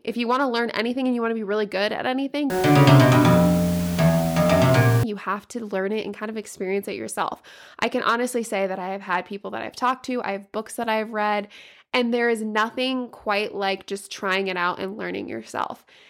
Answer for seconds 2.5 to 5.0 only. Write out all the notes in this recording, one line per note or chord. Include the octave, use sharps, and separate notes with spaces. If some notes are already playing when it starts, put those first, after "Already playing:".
Already playing: F#3
D3
C#3
C3
B2
G2
F2
E2
F2
F#2
C3
A#2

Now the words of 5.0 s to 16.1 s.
you have to learn it and kind of experience it yourself. I can honestly say that I have had people that I've talked to, I have books that I've read, and there is nothing quite like just trying it out and learning yourself.